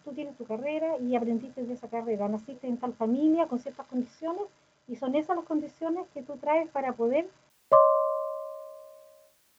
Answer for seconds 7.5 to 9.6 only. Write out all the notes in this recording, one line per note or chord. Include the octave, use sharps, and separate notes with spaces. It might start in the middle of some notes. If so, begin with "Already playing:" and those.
C#5 D#5 C6 D6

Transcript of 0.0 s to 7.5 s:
Tú tienes tu carrera y aprendiste de esa carrera, naciste en tal familia con ciertas condiciones y son esas las condiciones que tú traes para poder